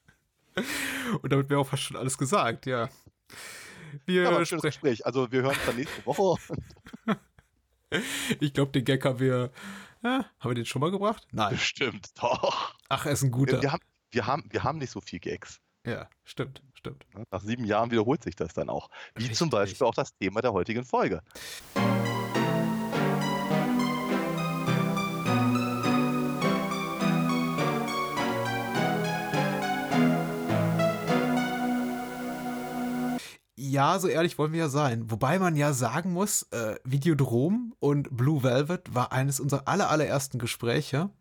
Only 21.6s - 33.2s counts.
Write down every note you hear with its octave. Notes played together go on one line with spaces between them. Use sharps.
A#2 G3 A#3 C#4 C6
B5
C3 E3 A3 A#5
D3 G3 A#3 C#4
B5
D#3 G3 B3
C6
E3 G3 C4
D#6
C3 E3 G3 D6
D6
A#2 F#3 B3 D#6
E6
D3 F#3 B3 D#6
E3 G3 C4 C#6
D6
E3 G3 B3 D#6
C#6
D3 F#3 A#3 D6
C#6
A#2 F#3 A#3 C#4 B5
G5
C3 E3 G#3 F#5
G#5
D3 G3 C4 G#5
F#5
C#3 E3 G#3 B3 F5
A2 E3 G#3
E5
D#3 F#3 B3 F5
F#5